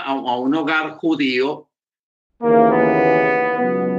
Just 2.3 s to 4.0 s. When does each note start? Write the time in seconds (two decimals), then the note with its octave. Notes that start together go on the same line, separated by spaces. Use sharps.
2.42 D#2 C#3 E3 A#3
2.72 B3
3.57 C#2 B2 F#3 B3